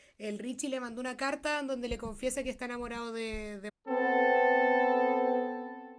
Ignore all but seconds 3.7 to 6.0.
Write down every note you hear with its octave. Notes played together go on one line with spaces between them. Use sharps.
B3 C4 A4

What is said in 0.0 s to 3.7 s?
el Richie le mandó una carta en donde le confiesa que está enamorado de, de